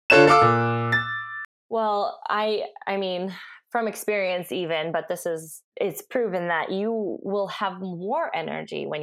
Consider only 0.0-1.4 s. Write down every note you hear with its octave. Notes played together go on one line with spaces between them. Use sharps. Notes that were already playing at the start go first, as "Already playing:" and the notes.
D3 F4 A4 C#5 F#6 E7
A4 F5 D6 E6
A#2
A6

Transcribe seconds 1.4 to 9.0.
Well, I I mean, from experience even but this is it's proven that you will have more energy when